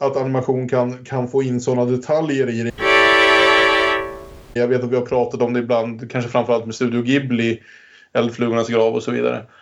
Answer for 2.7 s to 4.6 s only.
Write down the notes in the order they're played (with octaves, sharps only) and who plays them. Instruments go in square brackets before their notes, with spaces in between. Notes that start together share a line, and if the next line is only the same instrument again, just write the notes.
[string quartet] E4 G4 A4 C#5 D5 E5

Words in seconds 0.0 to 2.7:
att animation kan, kan få in sådana detaljer i det.